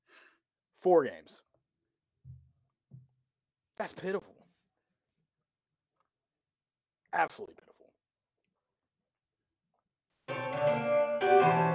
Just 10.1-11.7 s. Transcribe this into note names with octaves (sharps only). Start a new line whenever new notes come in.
C4 A4 C#5
D3 D4
A#3 D4
B3 F#4 G4 D5
E3 C#4 C5 A5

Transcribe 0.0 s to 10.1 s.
Four games. That's pitiful. Absolutely pitiful.